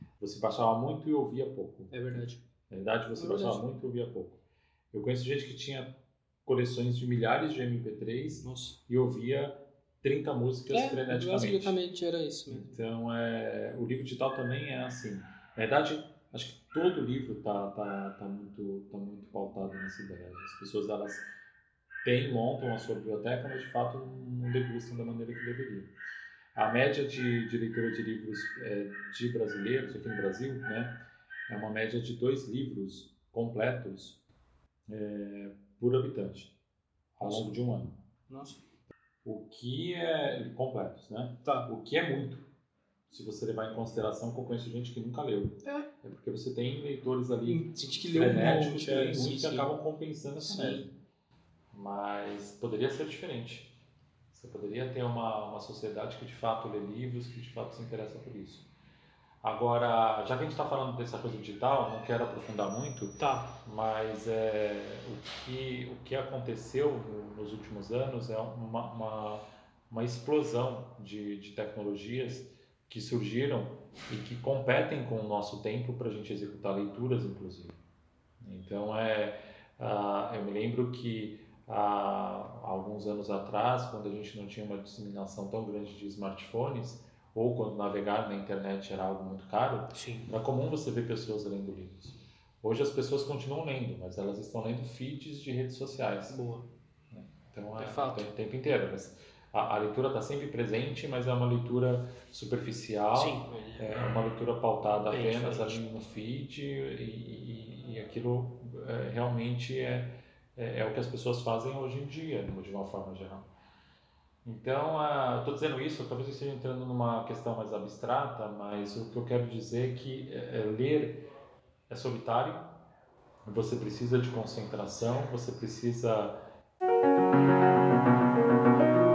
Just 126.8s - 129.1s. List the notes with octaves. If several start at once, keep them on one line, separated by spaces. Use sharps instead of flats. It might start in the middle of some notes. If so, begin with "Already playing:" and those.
Already playing: F#4
A#4
C#4
F#3
C#3
F#3
F#4
C#3
B2
B2
B2
A#3
B2
B2
D#4
F3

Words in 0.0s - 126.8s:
Você baixava muito e ouvia pouco. É verdade. Na verdade, você é baixava muito e ouvia pouco. Eu conheço gente que tinha coleções de milhares de MP3 Nossa. e ouvia 30 músicas é, freneticamente. Basicamente era isso mesmo. Então, é, o livro digital também é assim. Na verdade, acho que todo livro tá, tá, tá, muito, tá muito pautado nessa ideia. As pessoas, elas têm, montam a sua biblioteca, mas de fato não degustam da maneira que deveriam. A média de, de leitura de livros é, de brasileiros aqui no Brasil né, é uma média de dois livros completos é, por habitante ao longo de um ano. Nossa o que é completos, né? Tá. O que é muito. Se você levar em consideração que eu conheço gente que nunca leu. É. É porque você tem leitores ali gente que leu um monte, é, sim, que acabam compensando essa média. Mas poderia ser diferente. Você poderia ter uma, uma sociedade que de fato lê livros, que de fato se interessa por isso. Agora, já que a gente está falando dessa coisa digital, não quero aprofundar muito, tá. mas é, o, que, o que aconteceu nos últimos anos é uma, uma, uma explosão de, de tecnologias que surgiram e que competem com o nosso tempo para a gente executar leituras, inclusive. Então, é, uh, eu me lembro que há alguns anos atrás, quando a gente não tinha uma disseminação tão grande de smartphones, ou quando navegar na internet era algo muito caro, Sim. era comum você ver pessoas lendo livros. Hoje as pessoas continuam lendo, mas elas estão lendo feeds de redes sociais. Boa. Né? Então é, é fato. o tempo inteiro. Mas a, a leitura está sempre presente, mas é uma leitura superficial. Sim. É uma leitura pautada Bem apenas diferente. ali no feed e, e, e aquilo é, realmente é, é, é, o que as pessoas fazem hoje em dia, de uma forma geral. Então, estou dizendo isso, talvez eu esteja entrando numa questão mais abstrata, mas o que eu quero dizer é que é, ler é solitário, você precisa de concentração, você precisa